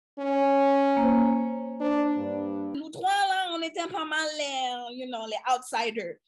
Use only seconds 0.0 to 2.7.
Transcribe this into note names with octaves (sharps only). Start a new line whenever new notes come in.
C#4
A#3 C5
D4 C5
G2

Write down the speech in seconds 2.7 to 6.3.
nous trois, là, on était pas mal les, you know, les outsiders.